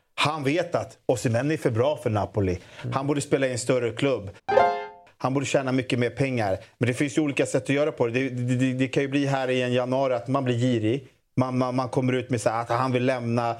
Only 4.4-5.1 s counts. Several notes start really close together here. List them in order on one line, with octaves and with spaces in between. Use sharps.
G5 G#4 A5 C5 F5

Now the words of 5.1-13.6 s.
Han borde tjäna mycket mer pengar. Men det finns ju olika sätt att göra på det. Det, det, det, kan ju bli här i en januari att man blir girig. Man, man, man kommer ut med så att han vill lämna.